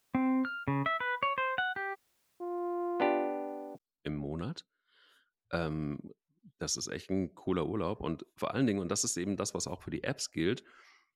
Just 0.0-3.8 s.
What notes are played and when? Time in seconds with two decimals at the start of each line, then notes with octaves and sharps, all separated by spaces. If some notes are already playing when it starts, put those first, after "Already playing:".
0.15 C4
0.45 F6
0.68 C#3
0.86 E5
1.00 B4
1.23 C#5
1.38 C5
1.58 F#5
1.76 G4
2.41 F4
3.00 B3 D4 G4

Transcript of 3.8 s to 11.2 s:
im Monat. Ähm, das ist echt ein cooler Urlaub. Und vor allen Dingen, und das ist eben das, was auch für die Apps gilt,